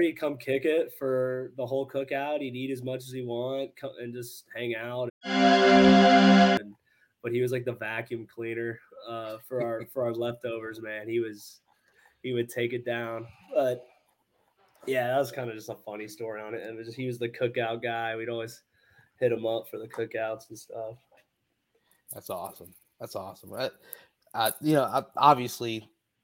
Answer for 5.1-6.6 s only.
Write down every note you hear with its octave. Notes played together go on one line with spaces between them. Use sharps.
G3 C4 F5 F#6 G#6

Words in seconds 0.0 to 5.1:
He'd come kick it for the whole cookout. He'd eat as much as he want and just hang out.